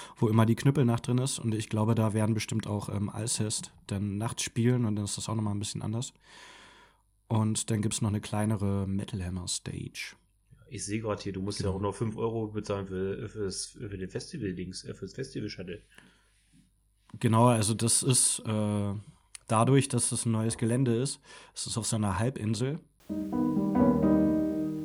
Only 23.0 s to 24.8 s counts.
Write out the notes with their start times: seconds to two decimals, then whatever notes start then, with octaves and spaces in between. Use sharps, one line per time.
23.09 G3 D#4
23.32 D#3 B3
23.56 G3
23.75 B3
23.79 D#2 C#4
24.03 G3 D#4
24.26 G3
24.50 D#3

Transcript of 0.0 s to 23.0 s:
wo immer die Knüppelnacht drin ist. Und ich glaube, da werden bestimmt auch ähm, Alcest dann nachts spielen und dann ist das auch nochmal ein bisschen anders. Und dann gibt's noch eine kleinere Metal Hammer Stage. Ich sehe gerade hier, du musst genau. ja auch noch 5 Euro bezahlen für, fürs, für den Festival-Dings, äh, fürs Festival-Shuttle. Genau, also das ist äh, dadurch, dass es ein neues Gelände ist, es ist auf so einer Halbinsel